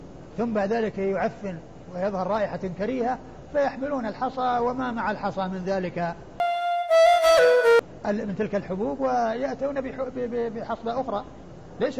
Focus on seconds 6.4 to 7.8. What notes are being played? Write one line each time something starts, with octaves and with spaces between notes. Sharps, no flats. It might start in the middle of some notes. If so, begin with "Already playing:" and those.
Already playing: F5
E5
F5
E5
B4
A#4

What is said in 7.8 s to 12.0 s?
من تلك الحبوب ويأتون بحصبة أخرى. ليس